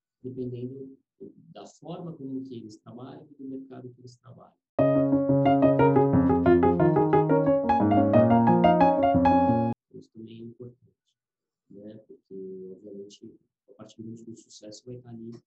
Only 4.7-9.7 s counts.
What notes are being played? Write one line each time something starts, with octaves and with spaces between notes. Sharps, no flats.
C#3 D#5
C#4
C#4
C#3
C#3 F5
C#3 D#5
C#3 A#4
C#3 G#4
F2
F2 G#4
F2 F4
F3 G#4
D#3 F4
D#3 G#4
D#3 G#4
C#4 A#4
C#4 C#5
A#3
G#5
G#2
F5
C#4
A#2 D#5
A#3 F5
F3 G#5
D#4 F5
C#4 G#5
C#4
F5
F2
G#5
C#4
A#2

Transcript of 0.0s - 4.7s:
dependendo da forma como que eles trabalham e do mercado que eles trabalham.